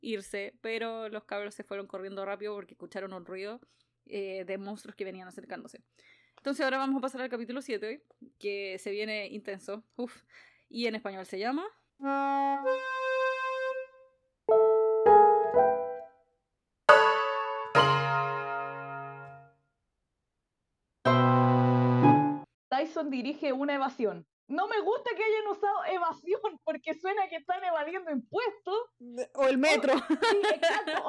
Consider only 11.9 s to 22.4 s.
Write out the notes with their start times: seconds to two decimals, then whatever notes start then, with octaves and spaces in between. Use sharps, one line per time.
12.02 C#4
12.65 C5
14.49 A4 E5
15.06 G#4 A#4 G#5
15.54 B4 E5 G5
16.89 A4 C#5 B5 D#6 F#6
17.75 C#3 A#4 C6 F#7
21.05 B2 C5 E5 G5
22.02 D3 G#5